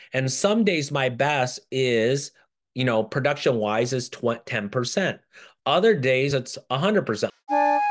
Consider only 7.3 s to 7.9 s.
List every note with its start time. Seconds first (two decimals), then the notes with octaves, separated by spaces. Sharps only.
7.49 D4 G#5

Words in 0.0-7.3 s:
And some days my best is, you know, production wise is 10%. Other days it's 100%.